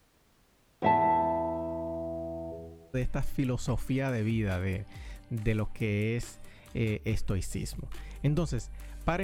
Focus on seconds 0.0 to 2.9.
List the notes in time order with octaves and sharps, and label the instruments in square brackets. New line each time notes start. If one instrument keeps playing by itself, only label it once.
[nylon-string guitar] E2 E5 A5